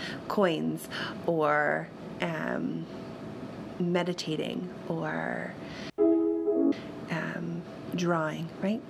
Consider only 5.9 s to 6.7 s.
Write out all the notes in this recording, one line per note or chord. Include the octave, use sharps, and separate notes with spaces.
E4 G#4
E4 G#4
A#3 C#4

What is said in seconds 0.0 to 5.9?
coins or um, meditating or